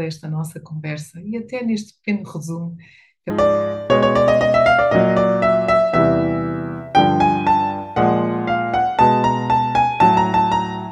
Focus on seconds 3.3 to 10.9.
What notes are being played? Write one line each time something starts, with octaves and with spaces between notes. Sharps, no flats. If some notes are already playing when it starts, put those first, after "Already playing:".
Already playing: G#2 F3 G#3
D5
B2 G#3 C#5
C#5
D5
D#5
D#5
E5
F5
D5
A#2 F#3 D#5
D5
E5
E5
E2 C3 E3 G3 E5
G2 D3 F3 G5
G#5
A5
A#2 F3 G#3 F#5
F5
F#5
B2 G#3 A5
A#5
A5
G#5
A2 F#3 A5
A#5
A5
A#5